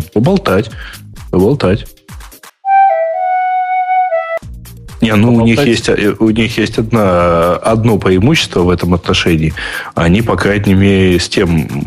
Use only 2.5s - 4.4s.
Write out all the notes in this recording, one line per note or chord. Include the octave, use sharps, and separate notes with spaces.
G5
E5
F#5
E5